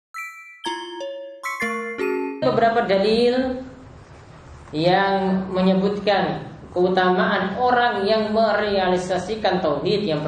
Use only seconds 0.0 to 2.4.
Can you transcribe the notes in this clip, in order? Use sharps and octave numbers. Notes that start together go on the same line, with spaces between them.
E6 B6 D7
E4 F4 A#5 G#6 G7
C#5
C6 C#6 E6 B6 C#7
A3 A#4 C#6 A6 C7
C#4 F#4 G#4 A5 D#7